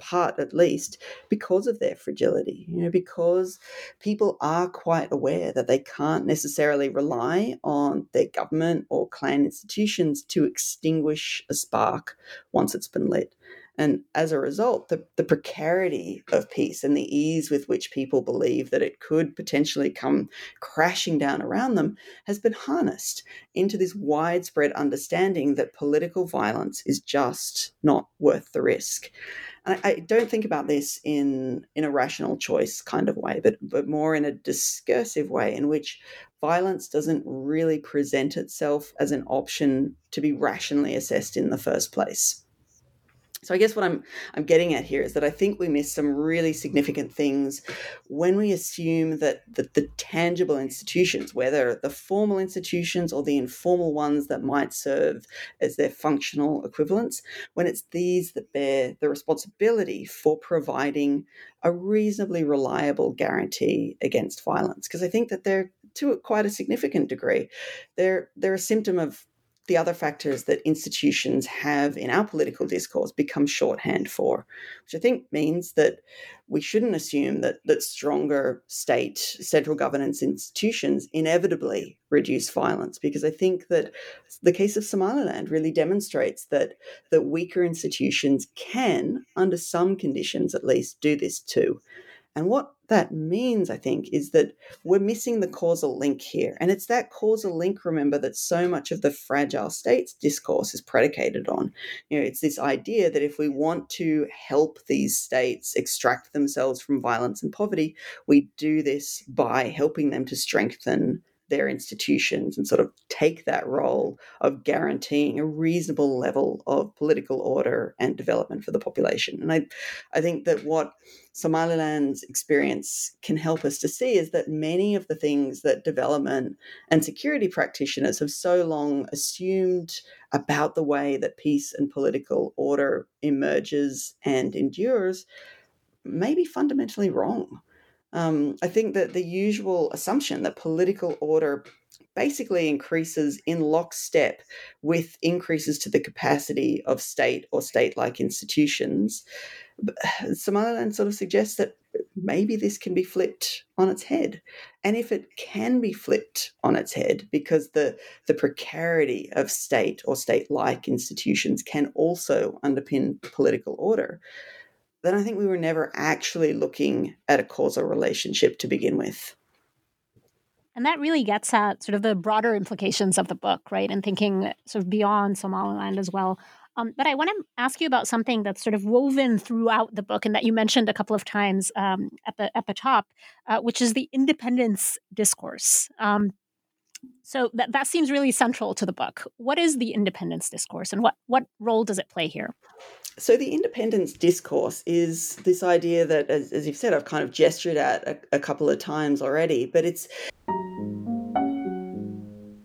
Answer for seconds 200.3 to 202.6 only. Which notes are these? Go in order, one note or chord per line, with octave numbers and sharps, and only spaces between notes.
F#3 A#5
G#2
A#3
C#4 F#5
F#3
G#2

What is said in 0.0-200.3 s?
part at least because of their fragility, you know, because people are quite aware that they can't necessarily rely on their government or clan institutions to extinguish a spark once it's been lit. And as a result, the, the precarity of peace and the ease with which people believe that it could potentially come crashing down around them has been harnessed into this widespread understanding that political violence is just not worth the risk. I, I don't think about this in in a rational choice kind of way, but but more in a discursive way in which violence doesn't really present itself as an option to be rationally assessed in the first place. So I guess what I'm I'm getting at here is that I think we miss some really significant things when we assume that the, the tangible institutions, whether the formal institutions or the informal ones that might serve as their functional equivalents, when it's these that bear the responsibility for providing a reasonably reliable guarantee against violence. Because I think that they're to quite a significant degree, they're they're a symptom of the other factors that institutions have in our political discourse become shorthand for, which I think means that we shouldn't assume that that stronger state central governance institutions inevitably reduce violence, because I think that the case of Somaliland really demonstrates that that weaker institutions can, under some conditions at least, do this too. And what that means, I think, is that we're missing the causal link here. And it's that causal link, remember, that so much of the fragile states discourse is predicated on. You know, it's this idea that if we want to help these states extract themselves from violence and poverty, we do this by helping them to strengthen their institutions and sort of take that role of guaranteeing a reasonable level of political order and development for the population. And I, I think that what Somaliland's experience can help us to see is that many of the things that development and security practitioners have so long assumed about the way that peace and political order emerges and endures may be fundamentally wrong. Um, I think that the usual assumption that political order basically increases in lockstep with increases to the capacity of state or state like institutions. Somaliland sort of suggests that maybe this can be flipped on its head. And if it can be flipped on its head, because the, the precarity of state or state like institutions can also underpin political order, then I think we were never actually looking at a causal relationship to begin with. And that really gets at sort of the broader implications of the book, right? And thinking sort of beyond Somaliland as well. Um, but I want to ask you about something that's sort of woven throughout the book, and that you mentioned a couple of times um, at the at the top, uh, which is the independence discourse. Um, so that that seems really central to the book. What is the independence discourse, and what what role does it play here? So, the independence discourse is this idea that, as, as you've said, I've kind of gestured at a, a, couple of times already, but it's